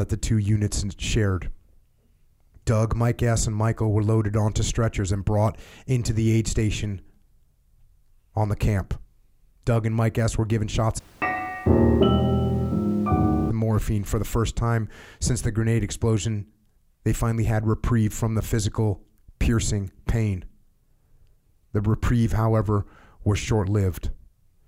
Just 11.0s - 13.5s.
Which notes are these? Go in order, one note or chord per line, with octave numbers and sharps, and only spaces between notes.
F#5 D6 A#6 B6 C#7 E7
A#1 D#2 A#3
E1 G3 G4 D#5 E6 F#7
G#2 F3
D1 D#3 F#5 D6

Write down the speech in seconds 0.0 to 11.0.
that the two units shared. Doug, Mike S., and Michael were loaded onto stretchers and brought into the aid station on the camp. Doug and Mike S. were given shots